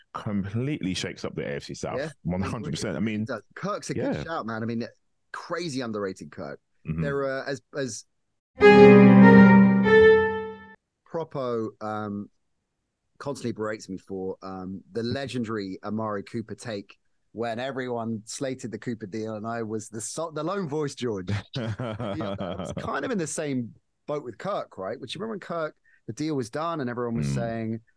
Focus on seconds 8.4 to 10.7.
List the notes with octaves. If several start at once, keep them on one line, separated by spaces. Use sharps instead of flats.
B2 G3 C4 G#4
A#4
A4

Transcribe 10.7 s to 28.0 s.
Propo um, constantly berates me for um, the legendary Amari Cooper take when everyone slated the Cooper deal, and I was the so- the lone voice, George. Yeah, I was kind of in the same boat with Kirk, right? Which you remember when Kirk the deal was done and everyone was Mm. saying